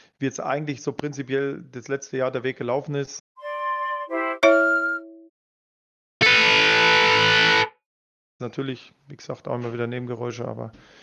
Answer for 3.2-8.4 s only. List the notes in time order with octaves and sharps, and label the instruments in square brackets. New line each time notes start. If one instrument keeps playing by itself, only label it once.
[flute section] D5 C6
E4 G4 C5
[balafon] E4 C#5 E5 [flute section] F6
[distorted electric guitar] A4 B4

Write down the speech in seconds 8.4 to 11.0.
Natürlich, wie gesagt, auch immer wieder Nebengeräusche, aber